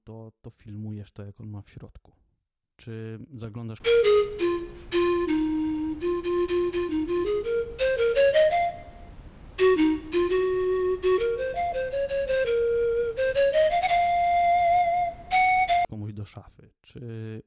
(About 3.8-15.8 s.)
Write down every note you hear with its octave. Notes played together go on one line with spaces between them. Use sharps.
A#4
G#4
F4
F4
D#4
F4
F4
F4
F4
D#4
F4
G#4
A#4
C5
A#4
C#5
D#5
F5
F#4
D#4
F4
F#4
F#4
A#4
C5
F5
C5
C#5
C#5
C5
A#4
C5
C#5
D#5
F5
F#5
F5
F#5
F5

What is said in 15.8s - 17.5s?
komuś do szafy, czy